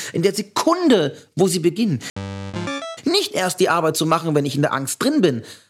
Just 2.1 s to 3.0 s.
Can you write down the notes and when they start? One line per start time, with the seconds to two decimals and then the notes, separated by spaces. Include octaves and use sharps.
2.16 G2
2.54 G#2 F3
2.67 C#4 D6 A6
2.82 E5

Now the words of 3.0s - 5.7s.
Nicht erst die Arbeit zu machen, wenn ich in der Angst drin bin,